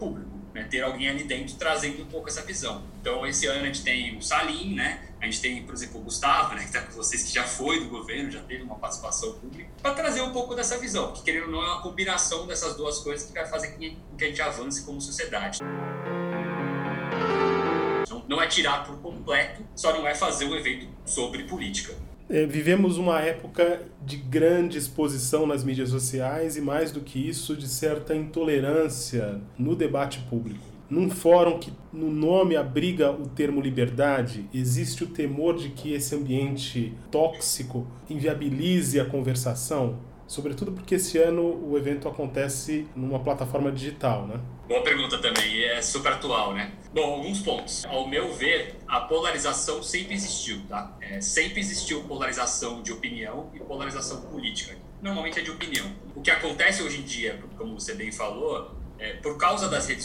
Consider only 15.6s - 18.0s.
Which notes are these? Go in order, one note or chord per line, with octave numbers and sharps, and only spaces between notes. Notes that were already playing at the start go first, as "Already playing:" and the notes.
Already playing: C#2 C#3 F3 A4
C#2
F3 A#4
D2
C#3
D2
F2 A#4
A4
G4
F2 A4
E3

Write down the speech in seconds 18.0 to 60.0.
Então, não é tirar por completo, só não é fazer um evento sobre política. É, vivemos uma época de grande exposição nas mídias sociais e, mais do que isso, de certa intolerância no debate público num fórum que no nome abriga o termo liberdade, existe o temor de que esse ambiente tóxico inviabilize a conversação? Sobretudo porque esse ano o evento acontece numa plataforma digital, né? Boa pergunta também, é super atual, né? Bom, alguns pontos. Ao meu ver, a polarização sempre existiu, tá? É, sempre existiu polarização de opinião e polarização política. Normalmente é de opinião. O que acontece hoje em dia, como você bem falou, é, por causa das redes